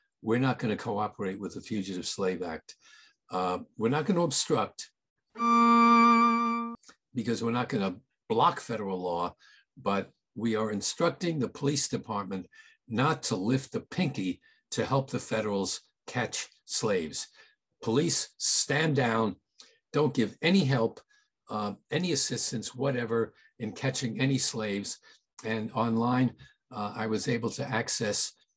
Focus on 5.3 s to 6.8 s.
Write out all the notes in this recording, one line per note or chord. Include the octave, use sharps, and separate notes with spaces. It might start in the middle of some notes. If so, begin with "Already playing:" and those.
A#3 D6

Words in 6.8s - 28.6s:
because we're not going to block federal law, but we are instructing the police department not to lift the pinky to help the federals catch slaves. Police stand down, don't give any help, uh, any assistance, whatever, in catching any slaves. And online, uh, I was able to access